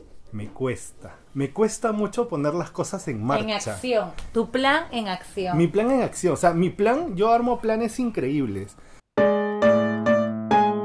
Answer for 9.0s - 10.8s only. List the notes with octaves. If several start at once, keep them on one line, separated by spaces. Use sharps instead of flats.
G#3 D5
A2 D5
A2 D5
G#3 G#5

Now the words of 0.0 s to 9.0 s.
me cuesta. Me cuesta mucho poner las cosas en marcha. en acción. Tu plan en acción. Mi plan en acción, o sea, mi plan, yo armo planes increíbles.